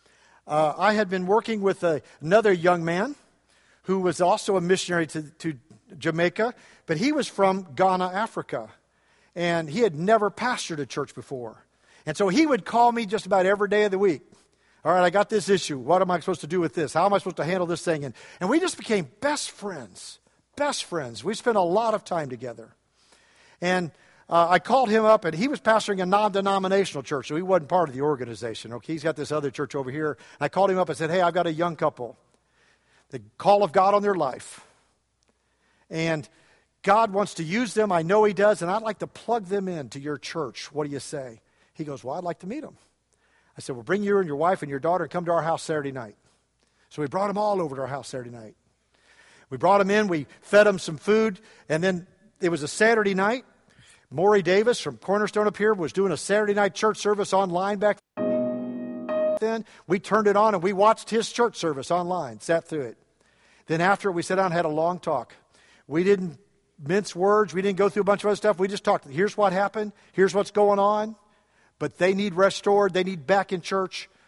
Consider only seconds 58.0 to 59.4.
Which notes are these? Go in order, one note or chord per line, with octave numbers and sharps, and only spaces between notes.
C2 B2 G#3 C4 D#5
D#5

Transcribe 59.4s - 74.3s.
then. We turned it on and we watched his church service online, sat through it. Then after we sat down and had a long talk. We didn't mince words. We didn't go through a bunch of other stuff. We just talked. Here's what happened. Here's what's going on. But they need restored. They need back in church.